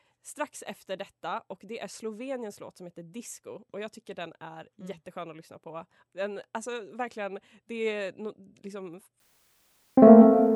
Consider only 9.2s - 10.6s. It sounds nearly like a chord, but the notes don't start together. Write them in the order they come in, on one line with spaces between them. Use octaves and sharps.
C4 A3 A#3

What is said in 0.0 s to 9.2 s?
strax efter detta och det är Sloveniens låt som heter Disco och jag tycker den är Mm. jätteskön att lyssna på. Den, alltså verkligen, det är no, liksom